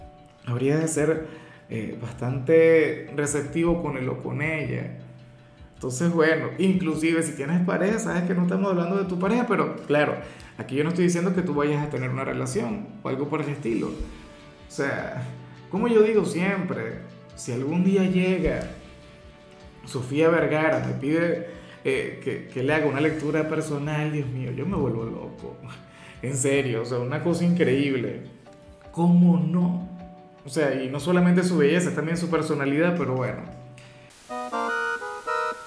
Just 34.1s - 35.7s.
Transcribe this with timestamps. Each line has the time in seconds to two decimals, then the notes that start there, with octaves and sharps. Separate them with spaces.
34.30 B3 D#5
34.52 A#3 D4 C5 F5 D6
34.68 A#4 D#6 F#6
35.01 G#4 B4
35.27 A#4 B4 D#5 E6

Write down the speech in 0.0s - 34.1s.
Habría de ser eh, bastante receptivo con él o con ella. Entonces, bueno, inclusive si tienes pareja, sabes que no estamos hablando de tu pareja, pero claro, aquí yo no estoy diciendo que tú vayas a tener una relación o algo por el estilo. O sea, como yo digo siempre, si algún día llega Sofía Vergara, me pide eh, que, que, le haga una lectura personal, Dios mío, yo me vuelvo loco. En serio, o sea, una cosa increíble. ¿Cómo no? O sea, y no solamente su belleza, también su personalidad, pero bueno.